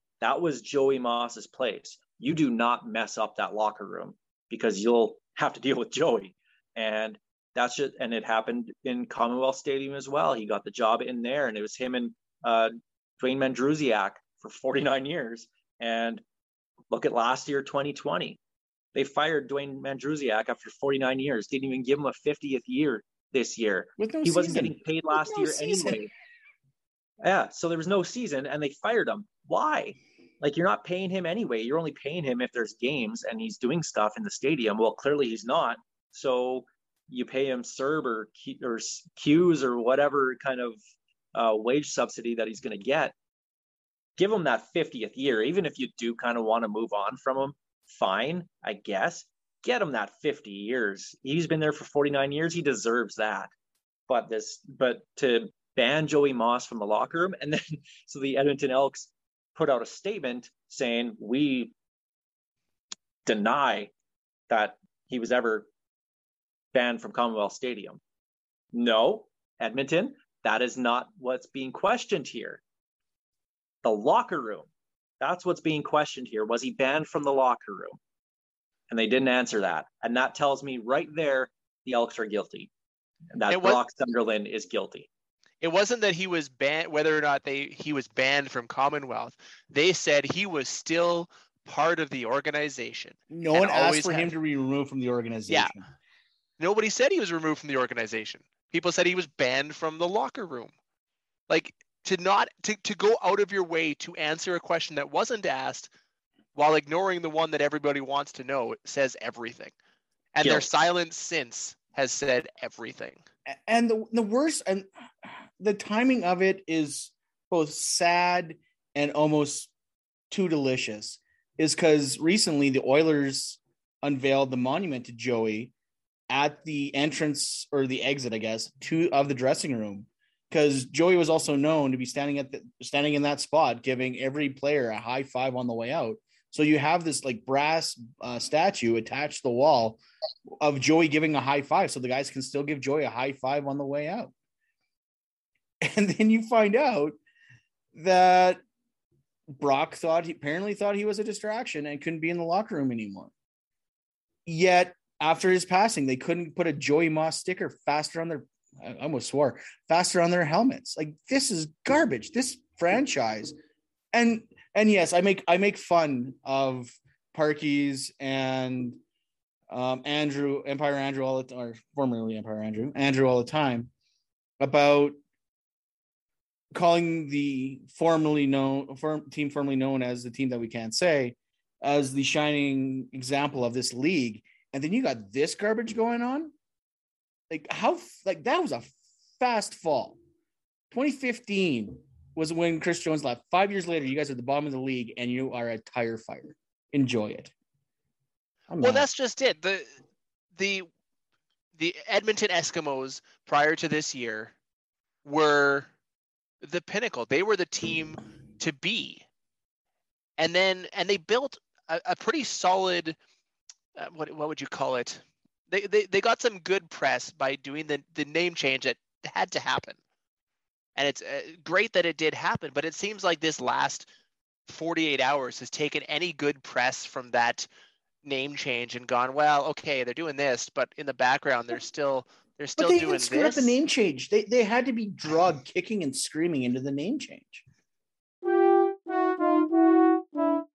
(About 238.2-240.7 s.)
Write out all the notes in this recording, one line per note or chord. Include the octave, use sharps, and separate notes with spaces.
F4 G4
E4 F#4
D#4 F4
E4 F#4
D4 E4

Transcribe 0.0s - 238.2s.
that was Joey Moss's place. You do not mess up that locker room because you'll have to deal with Joey. And that's just and it happened in Commonwealth Stadium as well. He got the job in there, and it was him and uh, Dwayne Mandrusiak for 49 years. And look at last year, 2020. They fired Dwayne Mandrusiak after 49 years. Didn't even give him a 50th year this year. No he wasn't getting paid last no year season. anyway. Yeah, so there was no season, and they fired him. Why? Like you're not paying him anyway. You're only paying him if there's games and he's doing stuff in the stadium. Well, clearly he's not. So you pay him CERB or Q- or Qs or whatever kind of uh, wage subsidy that he's going to get. Give him that 50th year, even if you do kind of want to move on from him. Fine, I guess. Get him that 50 years. He's been there for 49 years. He deserves that. But this, but to ban Joey Moss from the locker room, and then so the Edmonton Elks put out a statement saying we deny that he was ever banned from Commonwealth Stadium. No, Edmonton, that is not what's being questioned here. The locker room, that's what's being questioned here. Was he banned from the locker room? And they didn't answer that. And that tells me right there the Elks are guilty. And that was- Brock Sunderland is guilty. It wasn't that he was banned, whether or not they he was banned from Commonwealth. They said he was still part of the organization. No one asked for him to be removed from the organization. yeah. Nobody said he was removed from the organization. People said he was banned from the locker room. Like to not to, to go out of your way to answer a question that wasn't asked while ignoring the one that everybody wants to know says everything. And their silence since has said everything. and the the worst and the timing of it is both sad and almost too delicious. Is because recently the Oilers unveiled the monument to Joey at the entrance or the exit, I guess, to of the dressing room. Because Joey was also known to be standing at the standing in that spot, giving every player a high five on the way out. So you have this like brass uh, statue attached to the wall of Joey giving a high five, so the guys can still give Joey a high five on the way out. And then you find out that Brock thought he apparently thought he was a distraction and couldn't be in the locker room anymore. Yet after his passing, they couldn't put a Joey Moss sticker faster on their I almost swore faster on their helmets. Like this is garbage. This franchise. And and yes, I make I make fun of Parkies and um, Andrew Empire Andrew all the or formerly Empire Andrew Andrew all the time about calling the formerly known firm, team formerly known as the team that we can't say as the shining example of this league. And then you got this garbage going on. Like how like that was a fast fall. 2015 was when chris jones left. Five years later you guys are at the bottom of the league and you are a tire fire. Enjoy it. I'm well mad. that's just it. The the the edmonton eskimos prior to this year were the pinnacle. They were the team to be. And then and they built a, a pretty solid uh, what what would you call it? They, they they got some good press by doing the the name change that had to happen. And it's uh, great that it did happen, but it seems like this last 48 hours has taken any good press from that name change and gone, well, okay, they're doing this, but in the background they're still they're still but they doing screwed this. up the name change. They they had to be drugged, kicking and screaming into the name change.